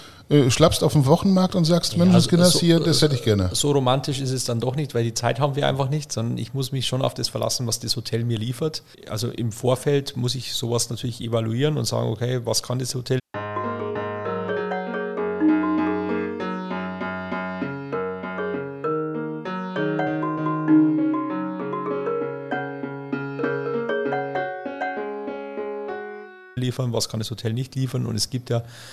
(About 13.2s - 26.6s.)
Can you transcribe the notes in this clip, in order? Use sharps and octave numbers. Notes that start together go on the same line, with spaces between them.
G#2
F#4
A#3
G#4
G#2
F#3 A#4
G#4 C#5
F#3
C#5 F#5
A#3
G#4 C#5
F#2 G#4
D#4
F#2
F#4
F#2
G#4
A#3 G#4
F#3
F#2
F#2
F#2
C#3
F#2 A#4
F#2
G#4 C#5
C#3
D#3 A#4
A#3
F#3
D#3 G#4 C#5
C#5 F#5
D#3
F#4
D#3
F#4
C#3 D#4
C#4
F#4
F#3
C#3 G#4
F#4
C#4 G#4
A#4
C#3
C#3 C#5 F#5
C#3
C#3
A#4
C#3 G#4 C#5
A#4
A#3
G#4 C#5
C#3
C#5 F#5
F#4 C#5 F#5
C#4
C#5 F#5
G#3
C#4
G#3
F#4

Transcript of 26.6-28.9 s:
liefern, was kann das Hotel nicht liefern und es gibt ja